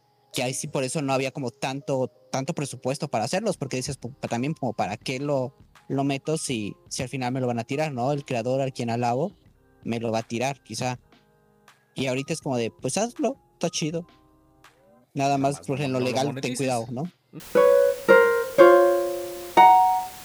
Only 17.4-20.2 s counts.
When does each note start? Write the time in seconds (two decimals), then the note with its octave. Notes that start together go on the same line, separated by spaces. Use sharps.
17.55 B4 C#5
18.08 A#4 C5
18.58 F4 C5 C#5
19.57 F#5 A#5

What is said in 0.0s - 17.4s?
Que ahí sí por eso no había como tanto, tanto presupuesto para hacerlos, porque dices también como para qué lo, lo meto si, si al final me lo van a tirar, ¿no? El creador al quien alabo me lo va a tirar, quizá. Y ahorita es como de, pues hazlo, está chido. Nada más, más no- en lo no lo legal, ten cuidado, ¿no?